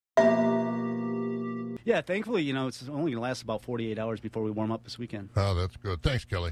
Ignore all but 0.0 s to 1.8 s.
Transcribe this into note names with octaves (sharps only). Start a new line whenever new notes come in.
B2 F3 A#3 G4 E5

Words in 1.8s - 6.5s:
yeah, thankfully, you know, it's only going to last about 48 hours before we warm up this weekend. Oh, that's good. Thanks, Kelly.